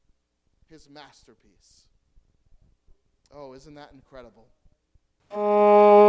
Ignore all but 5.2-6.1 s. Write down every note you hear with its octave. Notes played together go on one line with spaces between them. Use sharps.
G#3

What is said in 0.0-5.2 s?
his masterpiece. Oh, isn't that incredible?